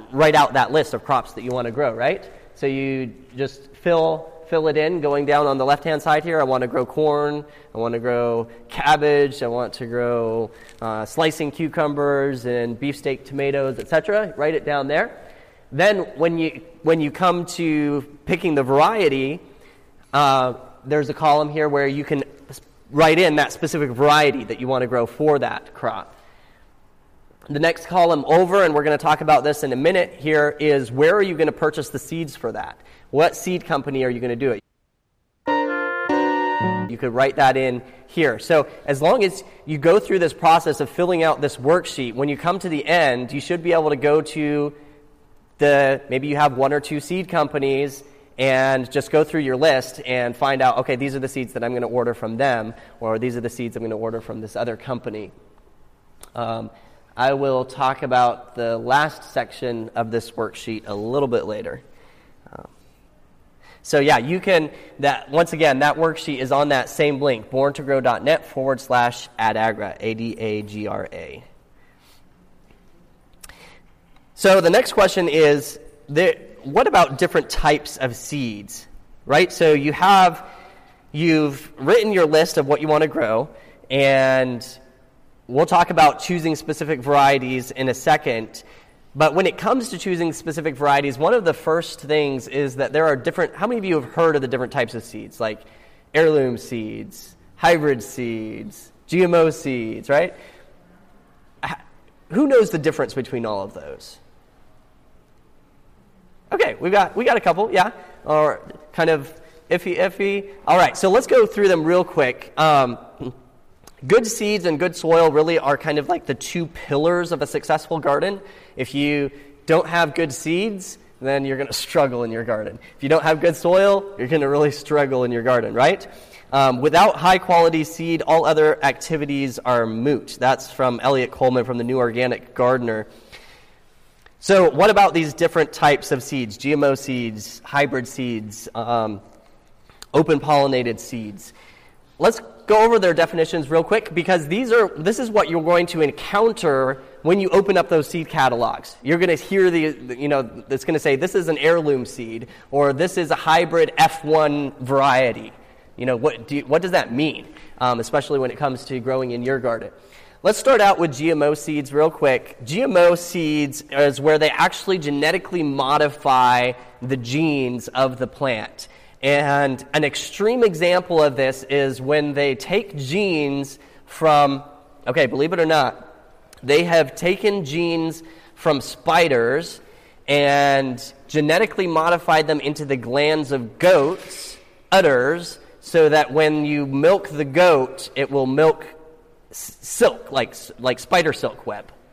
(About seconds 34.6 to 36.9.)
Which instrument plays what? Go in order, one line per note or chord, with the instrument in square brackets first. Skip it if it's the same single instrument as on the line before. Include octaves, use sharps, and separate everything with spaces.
[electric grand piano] D4 [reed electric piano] A#4 C5 [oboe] A#5
[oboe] F4
[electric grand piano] D4 C5 [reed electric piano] F#4 B4 [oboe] A#5
[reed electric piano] A2 F#3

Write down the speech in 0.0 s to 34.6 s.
write out that list of crops that you want to grow, right? So you just fill fill it in going down on the left hand side here. I want to grow corn. I want to grow cabbage. I want to grow uh, slicing cucumbers and beefsteak tomatoes, etc. Write it down there. Then when you when you come to picking the variety, uh, there's a column here where you can write in that specific variety that you want to grow for that crop. The next column over, and we're going to talk about this in a minute here, is where are you going to purchase the seeds for that? What seed company are you going to do it?